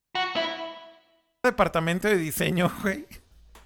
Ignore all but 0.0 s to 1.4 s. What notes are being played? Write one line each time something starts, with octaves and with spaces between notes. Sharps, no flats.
F#4
E4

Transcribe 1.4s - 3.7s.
departamento de diseño, güey.